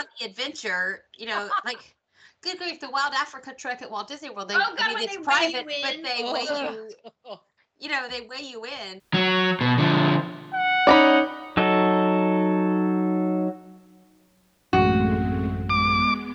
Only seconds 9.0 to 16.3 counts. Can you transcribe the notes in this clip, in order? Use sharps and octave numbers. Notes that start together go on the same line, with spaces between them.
F#3
B2
D3 F3
F#5
C#4 D#4 D5 A#5 B5
F#3 D#4 A4
A1 F#2 G#3 A3 C4 F#4
G#3 B3 D6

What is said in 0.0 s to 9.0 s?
on the adventure, you know, like good grief, the Wild Africa trek at Walt Disney World, they, Oh, God, I mean, when it's they weigh private, you but in. they weigh Oh. you, you know, they weigh you in.